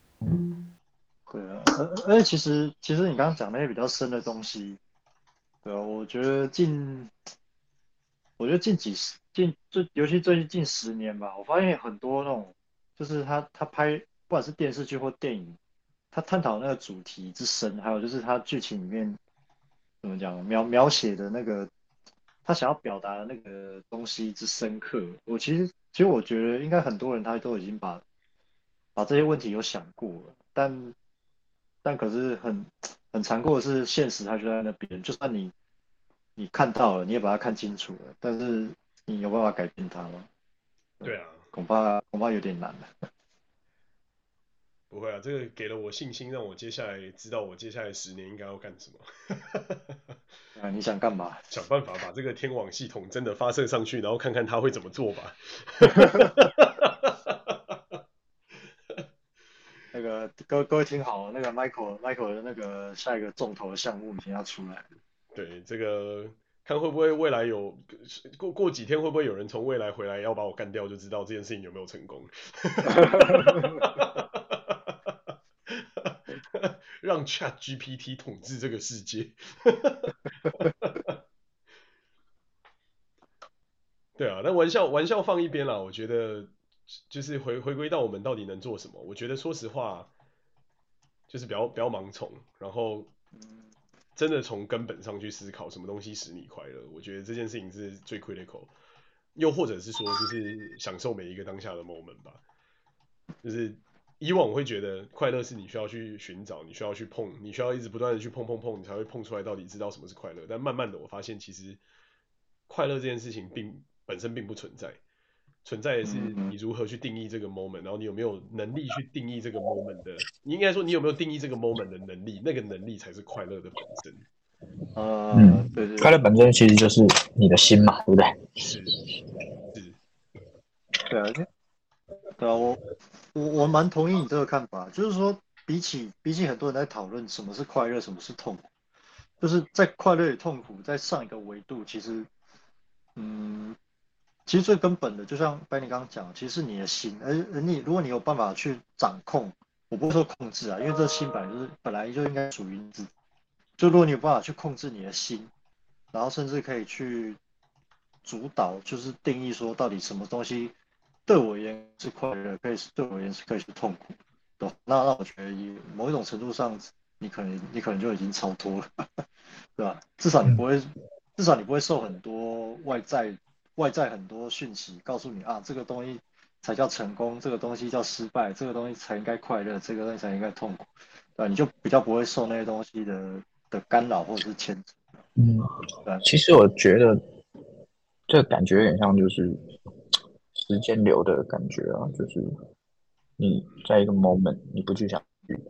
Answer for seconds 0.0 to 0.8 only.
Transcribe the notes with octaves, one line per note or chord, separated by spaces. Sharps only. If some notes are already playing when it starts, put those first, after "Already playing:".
A2
E2
F3